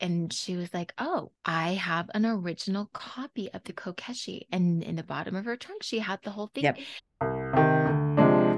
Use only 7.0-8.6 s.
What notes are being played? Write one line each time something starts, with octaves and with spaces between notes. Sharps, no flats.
C2
C3 D#3
D2
C3 F3 G#3 D4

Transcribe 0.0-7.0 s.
And she was like, Oh, I have an original copy of the Kokeshi. And in the bottom of her trunk, she had the whole thing. Yep.